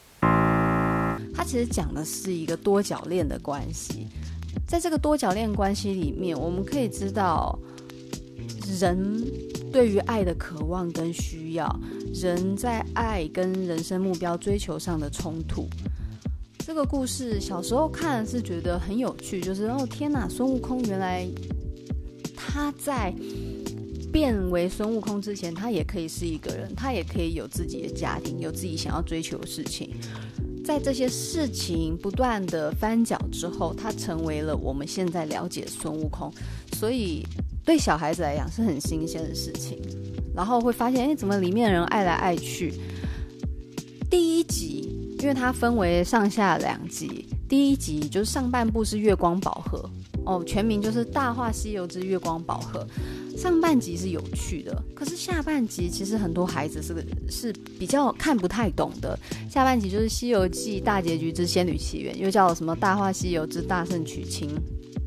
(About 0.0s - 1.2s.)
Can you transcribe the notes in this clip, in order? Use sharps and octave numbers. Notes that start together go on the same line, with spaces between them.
A1 C6